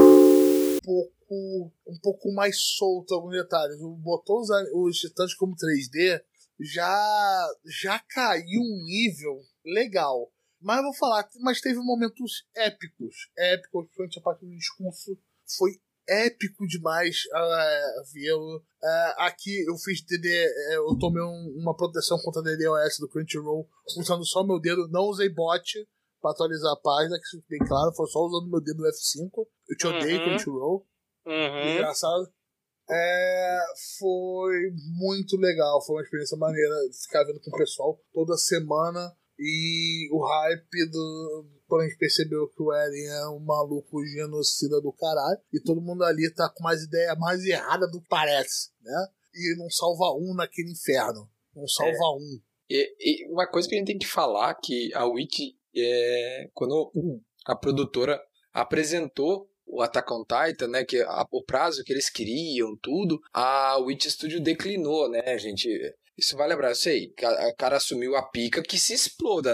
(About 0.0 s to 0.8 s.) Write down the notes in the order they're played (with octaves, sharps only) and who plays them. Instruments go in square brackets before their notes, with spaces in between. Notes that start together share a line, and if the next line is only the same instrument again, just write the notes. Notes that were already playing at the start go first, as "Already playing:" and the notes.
Already playing: [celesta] D4 F#4 A4 C5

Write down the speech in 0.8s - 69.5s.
pouco um pouco mais solto alguns detalhes. Botou os, os Titãs como 3D já já caiu um nível legal. Mas eu vou falar, mas teve momentos épicos. Épicos, principalmente a parte do discurso. Foi épico demais uh, vê-lo. Uh, aqui eu fiz DD, eh, eu tomei um- uma proteção contra DDoS do Crunchyroll usando só meu dedo, não usei bot pra atualizar a página, que bem claro, foi só usando meu dedo F5. Eu te odeio, Uhum. Crunchyroll. Uhum. Engraçado. É, foi muito legal, foi uma experiência maneira ficar vendo com o pessoal toda semana e o hype do. Quando a gente percebeu que o Eren é um maluco genocida do caralho e todo mundo ali tá com mais ideia mais errada do que parece, né? E não salva um naquele inferno. Não salva um. E, e uma coisa que a gente tem que falar que a Wiki é quando a produtora apresentou o Attack on Titan, né, que a- o prazo que eles queriam, tudo, a Witch Studio declinou, né, gente? Isso vai lembrar, eu sei, que a- a cara assumiu a pica que se exploda,